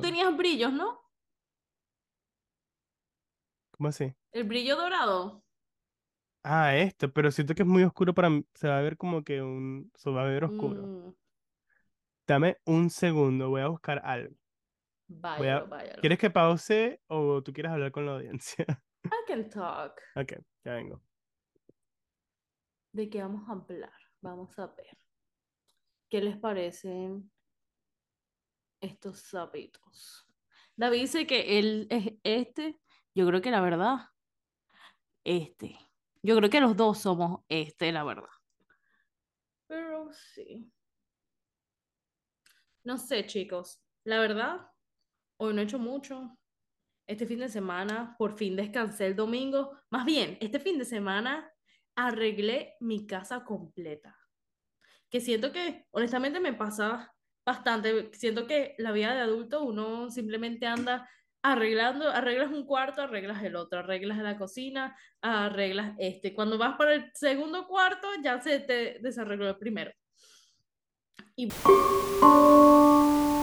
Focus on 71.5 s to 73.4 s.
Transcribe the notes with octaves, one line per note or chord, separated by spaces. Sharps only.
G4 C#6 D6
D4 C6 C#6